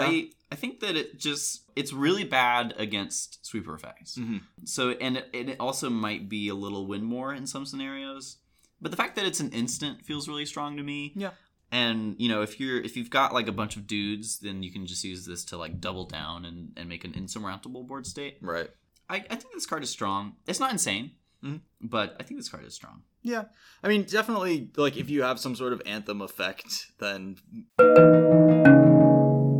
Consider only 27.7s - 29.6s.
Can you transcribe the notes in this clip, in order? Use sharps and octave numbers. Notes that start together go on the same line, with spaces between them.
A#3 D#4 B4
E3 B4
A#3 D#4
E3
A#3 D#4
C#3 C#4
E3 G#3
C#3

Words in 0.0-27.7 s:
I I think that it just it's really bad against sweeper effects. Mhm. So and it, and it also might be a little win more in some scenarios. But the fact that it's an instant feels really strong to me. Yeah. And you know if you're if you've got like a bunch of dudes, then you can just use this to like double down and, and make an insurmountable board state. right. I, I think this card is strong. It's not insane, Mhm. but I think this card is strong. Yeah, I mean, definitely. Like, if you have some sort of anthem effect, then